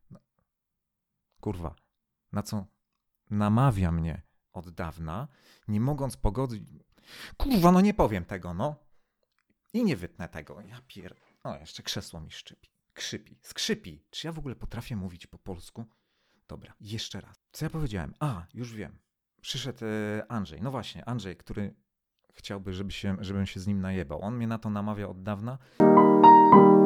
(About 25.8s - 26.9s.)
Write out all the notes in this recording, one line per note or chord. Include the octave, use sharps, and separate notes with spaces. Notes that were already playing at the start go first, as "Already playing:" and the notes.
Already playing: D#3 G3 A#3 D#4
B5
A#5
D#3 G3 A#3 D#4 B5